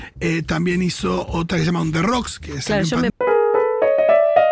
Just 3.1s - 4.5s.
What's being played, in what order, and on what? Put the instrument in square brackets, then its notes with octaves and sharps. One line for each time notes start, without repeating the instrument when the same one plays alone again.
[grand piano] B4
G#4 A#4
A4 B4
C#5 D#5
D#5
D5 E5
D#5 F5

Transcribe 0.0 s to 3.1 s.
Eh, también hizo otra que se llama On the Rocks, que es Claro, yo me